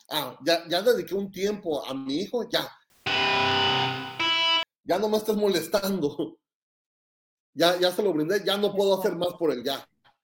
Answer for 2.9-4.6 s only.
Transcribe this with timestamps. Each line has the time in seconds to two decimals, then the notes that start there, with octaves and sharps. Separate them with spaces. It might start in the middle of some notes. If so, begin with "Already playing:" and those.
3.07 C3 B4
4.20 E4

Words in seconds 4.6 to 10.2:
ya no me estés molestando. Ya, ya se lo brindé, ya no puedo hacer más por él, ya.